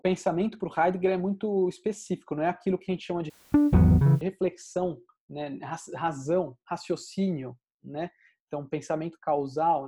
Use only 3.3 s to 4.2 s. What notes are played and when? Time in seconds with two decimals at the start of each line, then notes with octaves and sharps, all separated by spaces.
3.54 D4
3.72 G#1 E2 F#3 B3
4.01 C#3 E3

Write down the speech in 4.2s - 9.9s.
reflexão, né? razão, raciocínio, né? Então, pensamento causal,